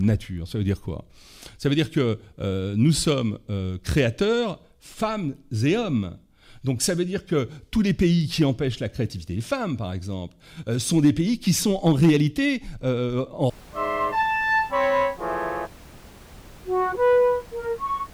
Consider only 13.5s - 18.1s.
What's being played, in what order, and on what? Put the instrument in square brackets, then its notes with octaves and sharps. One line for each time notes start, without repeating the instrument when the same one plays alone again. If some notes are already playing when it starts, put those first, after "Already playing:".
[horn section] G#2 D5 E5 C6
A5
C4 C#5 B5
E3 F3 A3 F4 G#4 C#5
[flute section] F#4
B4
A#4
C#6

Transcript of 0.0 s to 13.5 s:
nature. Ça veut dire quoi? Ça veut dire que euh, nous sommes euh, créateurs, femmes et hommes. Donc ça veut dire que tous les pays qui empêchent la créativité des femmes, par exemple, euh, sont des pays qui sont en réalité en